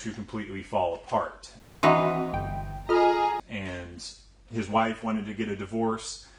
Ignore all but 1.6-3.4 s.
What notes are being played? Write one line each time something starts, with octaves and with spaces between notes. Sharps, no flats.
E3 C4 D#4 F#4 B4 F#5 B5 C6
G1 G5
F4 G#4 A4 D#5 A#5 F6